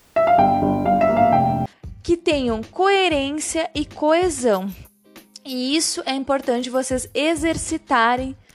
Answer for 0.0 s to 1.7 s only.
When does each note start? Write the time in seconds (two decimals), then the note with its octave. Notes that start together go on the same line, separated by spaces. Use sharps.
0.16 E5
0.27 F5
0.38 G1 G5
0.62 G1
0.85 G1 F5
1.01 E5
1.09 A#3
1.17 F5
1.32 F1 G5